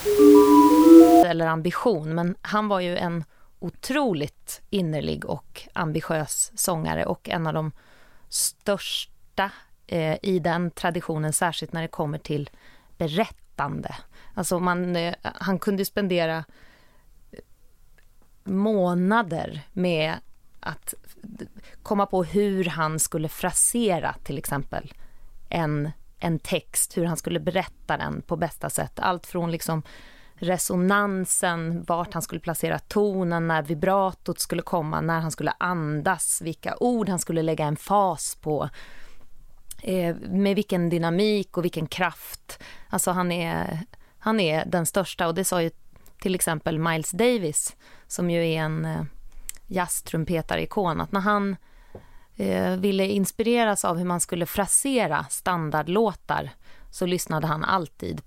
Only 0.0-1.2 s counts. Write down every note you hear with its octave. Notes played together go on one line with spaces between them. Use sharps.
G#4
D4
B5
D#4
B4
E4
F5